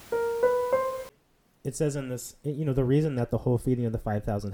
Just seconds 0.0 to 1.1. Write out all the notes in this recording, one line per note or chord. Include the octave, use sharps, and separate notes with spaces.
A#4
B4
C5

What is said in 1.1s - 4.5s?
it says in this you know the reason that the whole feeding of the 5000